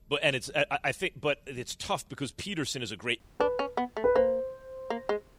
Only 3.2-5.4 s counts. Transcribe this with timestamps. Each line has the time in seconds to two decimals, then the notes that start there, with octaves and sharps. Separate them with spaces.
3.40 D4 B4
3.59 C#4
3.77 B3
3.97 A3
4.04 B4
4.16 A#3 C5
4.90 A#3
5.09 G#3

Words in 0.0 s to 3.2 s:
But and it's I, I think, but it's tough because Pederson is a great.